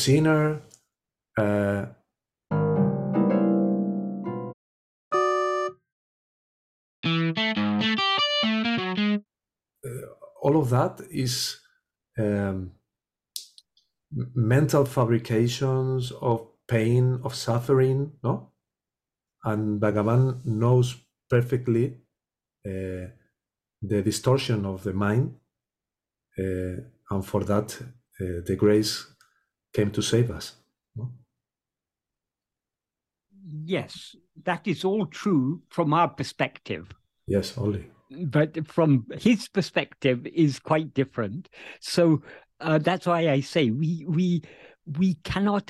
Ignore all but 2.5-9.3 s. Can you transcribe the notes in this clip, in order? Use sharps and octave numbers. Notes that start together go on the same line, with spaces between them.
G#1 D#3 C#4 B5 F6
A#1 C#3 G3
G3 G#3 A#3 B3 D#4 E4
D4 C5 C#5 E5 F5
B2 F4 B5
F#4 D5 D#6
E3
A3
G#2
A3
G4
D5
A3
A#3
F#3
G#3